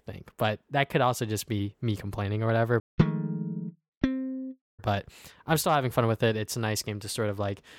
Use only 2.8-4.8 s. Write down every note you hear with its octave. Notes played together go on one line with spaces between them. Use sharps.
D#3 F3 G#3 A3
C4